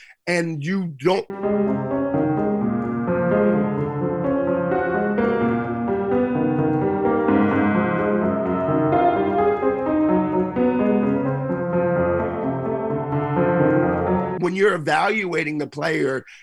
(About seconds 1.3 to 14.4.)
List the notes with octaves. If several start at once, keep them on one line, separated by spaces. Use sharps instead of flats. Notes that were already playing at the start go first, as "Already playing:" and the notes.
Already playing: G3
G#3
C3
C#4
D#3
G#3
A#2
A#2
F3
G#3
D3
D3
F3
C#4
F3
F#4
G#3
A#3
A#2
A#2
G3
B3
D#3
D#3
G3
A#3
G#2
G#2
F3
G#3
F#2
F#2
D#3
F4
G3
G#4
C4
D#4
F#3
F#3
B3
G#3
C#3
C4
F3
F3
F2
A3
C3
A3
D3
D3
F3
D#3
F2
F#3